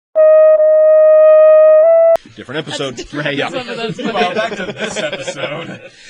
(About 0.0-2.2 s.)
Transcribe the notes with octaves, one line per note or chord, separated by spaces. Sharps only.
D#5
D#5
E5